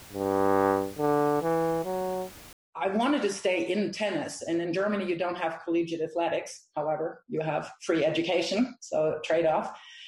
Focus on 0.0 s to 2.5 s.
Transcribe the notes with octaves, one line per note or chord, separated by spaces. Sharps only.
G2
D3
E3
F#3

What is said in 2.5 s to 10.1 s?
I wanted to stay in tennis. And in Germany, you don't have collegiate athletics. However, you have free education, so trade off.